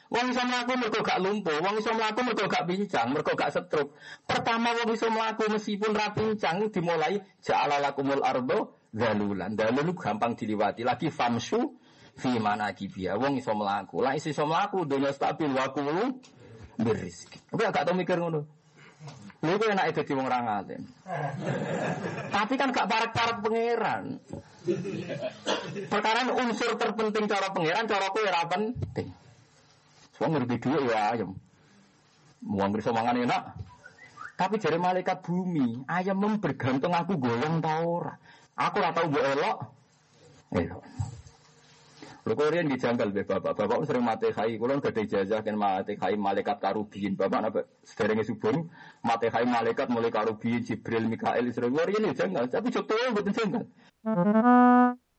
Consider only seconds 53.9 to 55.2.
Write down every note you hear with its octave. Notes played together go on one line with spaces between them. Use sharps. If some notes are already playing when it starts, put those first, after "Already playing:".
A3
F3
G#3
A3
B3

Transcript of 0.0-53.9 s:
wong iso mlaku mergo gak lumpuh, wong iso mlaku mergo gak pincang, mergo gak stroke. Pertama wong iso mlaku meskipun ra pincang dimulai ja'ala lakumul ardo zalulan. Dalul gampang diliwati. Lagi famsu fi mana kibia. Wong iso mlaku. Lah iso mlaku dunia stabil wa kulu berizki. Tapi gak tau mikir ngono. Lha iku enak dadi wong ra. Tapi kan gak parek-parek pangeran. Perkara unsur terpenting cara pangeran, cara kowe ora penting. Wong ngerti ya ayam. Wong bisa mangan enak. Tapi jari malaikat bumi, ayam mem bergantung aku goyang tau ora. Aku ora tau mbok elok. Elok. Lho kok riyen dijanggal be bapak. Bapak sering mate khai, kula gak ada ijazah kan mate khai malaikat karubin. Bapak napa sederenge subuh mate khai malaikat mulai karubin Jibril Mikael Israel. Kula riyen janggal, tapi contoh mboten janggal.